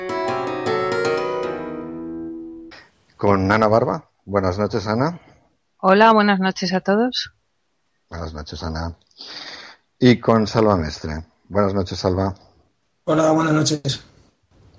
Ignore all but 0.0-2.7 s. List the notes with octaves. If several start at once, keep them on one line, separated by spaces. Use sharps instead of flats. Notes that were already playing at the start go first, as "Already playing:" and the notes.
Already playing: F#3
E4
C3 C#4
D#4
F#3 A4
A#4
D#3
B4
E2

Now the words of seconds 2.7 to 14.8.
Con Ana Barba. Buenas noches, Ana. Hola, buenas noches a todos. Buenas noches, Ana. Y con Salva Mestre. Buenas noches, Salva. Hola, buenas noches.